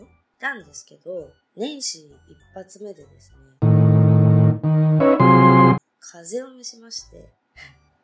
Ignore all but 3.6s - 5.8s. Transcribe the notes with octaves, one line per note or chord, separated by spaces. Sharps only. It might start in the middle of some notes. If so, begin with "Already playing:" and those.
A2 D#3
D#3
C#4 D#4 B4 C#5 E5
C3 F3 F#3 G#4 C6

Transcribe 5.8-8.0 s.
風邪を召しまして、